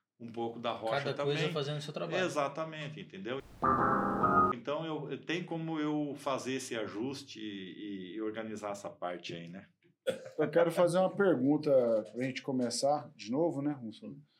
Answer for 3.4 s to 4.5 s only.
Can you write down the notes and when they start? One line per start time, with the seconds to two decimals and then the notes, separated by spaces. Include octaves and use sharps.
3.62 E2 G#2 C3
3.78 A#2 C#3 E3 G3 G#3 C4
4.21 G1 F#2 D#5 F5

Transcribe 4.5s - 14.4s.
Então eu, eu tem como eu fazer esse ajuste e, e, organizar essa parte aí, né? Eu quero fazer uma pergunta para a gente começar de novo, né,